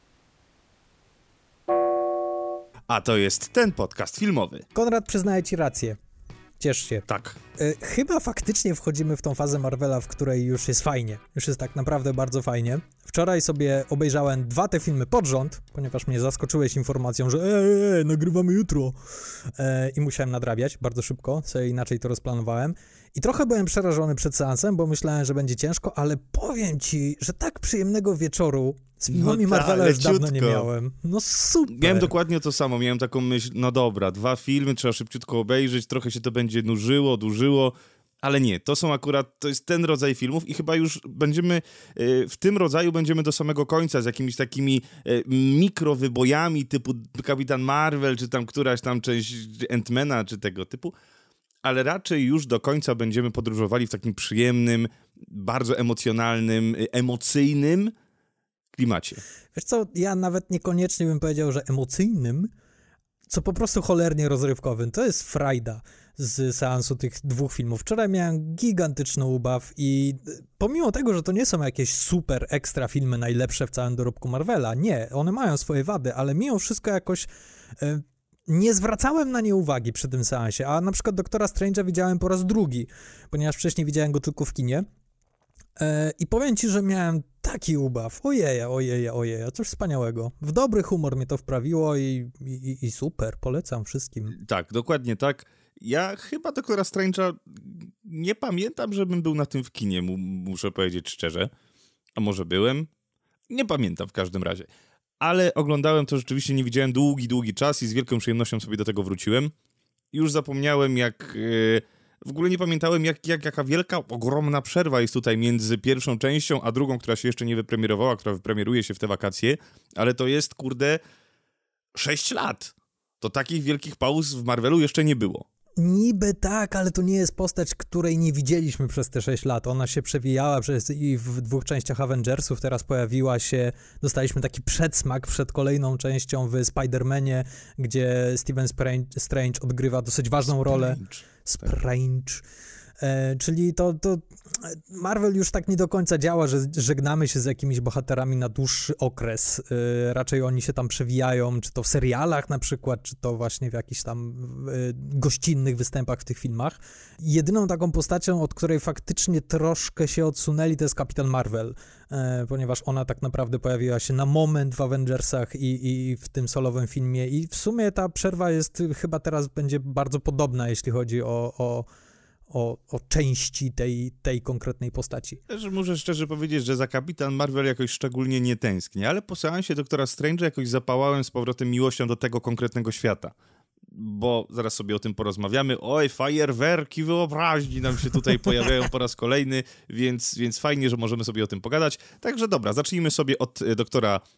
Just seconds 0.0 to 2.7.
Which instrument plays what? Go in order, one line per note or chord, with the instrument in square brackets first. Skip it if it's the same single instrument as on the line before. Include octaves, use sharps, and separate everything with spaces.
[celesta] F4 B4 D5 F#5 C#6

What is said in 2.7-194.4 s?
A to jest ten podcast filmowy. Konrad przyznaje ci rację. Ciesz się. Tak. Y, chyba faktycznie wchodzimy w tą fazę Marvela, w której już jest fajnie. Już jest tak naprawdę bardzo fajnie. Wczoraj sobie obejrzałem dwa te filmy pod rząd, ponieważ mnie zaskoczyłeś informacją, że ej nagrywamy jutro. E, I musiałem nadrabiać bardzo szybko, sobie inaczej to rozplanowałem. I trochę byłem przerażony przed seansem, bo myślałem, że będzie ciężko, ale powiem ci, że tak przyjemnego wieczoru z filmami no Marvela już dawno nie miałem. No super. Miałem dokładnie to samo, miałem taką myśl, no dobra, dwa filmy, trzeba szybciutko obejrzeć, trochę się to będzie nużyło, dłużyło, ale nie, to są akurat, to jest ten rodzaj filmów i chyba już będziemy, e, w tym rodzaju będziemy do samego końca z jakimiś takimi e, mikrowybojami typu Kapitan Marvel, czy tam któraś tam część Ant-Mana, czy tego typu, ale raczej już do końca będziemy podróżowali w takim przyjemnym, bardzo emocjonalnym, e, emocyjnym klimacie. Wiesz co, ja nawet niekoniecznie bym powiedział, że emocyjnym, co po prostu cholernie rozrywkowym. To jest frajda z seansu tych dwóch filmów. Wczoraj miałem gigantyczny ubaw i pomimo tego, że to nie są jakieś super ekstra filmy najlepsze w całym dorobku Marvela, nie, one mają swoje wady, ale mimo wszystko jakoś e, nie zwracałem na nie uwagi przy tym seansie, a na przykład Doktora Strange'a widziałem po raz drugi, ponieważ wcześniej widziałem go tylko w kinie e, i powiem ci, że miałem taki ubaw. Ojeja, ojeja, ojeja, coś wspaniałego. W dobry humor mnie to wprawiło i, i, i super, polecam wszystkim. Tak, dokładnie tak. Ja chyba Doktora Strange'a nie pamiętam, żebym był na tym w kinie, muszę powiedzieć szczerze. A może byłem? Nie pamiętam w każdym razie. Ale oglądałem to rzeczywiście, nie widziałem długi, długi czas i z wielką przyjemnością sobie do tego wróciłem. Już zapomniałem, jak... Yy w ogóle nie pamiętałem, jak, jak, jaka wielka, ogromna przerwa jest tutaj między pierwszą częścią, a drugą, która się jeszcze nie wypremierowała, która wypremieruje się w te wakacje, ale to jest, kurde, 6 lat. To takich wielkich pauz w Marvelu jeszcze nie było. Niby tak, ale to nie jest postać, której nie widzieliśmy przez te 6 lat. Ona się przewijała przez i w dwóch częściach Avengersów, teraz pojawiła się, dostaliśmy taki przedsmak przed kolejną częścią w Spider-Manie, gdzie Steven Strange odgrywa dosyć ważną Strange. rolę. Strange. E, czyli to, to Marvel już tak nie do końca działa, że żegnamy się z jakimiś bohaterami na dłuższy okres. E, raczej oni się tam przewijają, czy to w serialach na przykład, czy to właśnie w jakichś tam e, gościnnych występach w tych filmach. Jedyną taką postacią, od której faktycznie troszkę się odsunęli, to jest Kapitan Marvel, ponieważ ona tak naprawdę pojawiła się na moment w Avengersach i, i w tym solowym filmie. I w sumie ta przerwa jest chyba teraz będzie bardzo podobna, jeśli chodzi o, o o, o części tej, tej konkretnej postaci. Też muszę szczerze powiedzieć, że za Kapitan Marvel jakoś szczególnie nie tęsknię, ale po seansie Doktora Strange'a jakoś zapałałem z powrotem miłością do tego konkretnego świata. Bo zaraz sobie o tym porozmawiamy. Oj, fajerwerki wyobraźni nam się tutaj pojawiają po raz kolejny, więc, więc fajnie, że możemy sobie o tym pogadać. Także dobra, zacznijmy sobie od e, Doktora